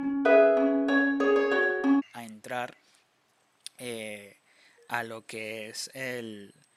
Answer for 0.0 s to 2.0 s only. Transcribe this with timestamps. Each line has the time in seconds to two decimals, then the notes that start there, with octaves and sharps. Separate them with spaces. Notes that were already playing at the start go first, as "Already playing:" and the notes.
Already playing: C#4
0.25 G#4 B4 E5
0.57 C#4
0.88 C#4 C#5
1.20 G#4 C#5
1.36 C#5
1.51 F#4 C#5
1.84 C#4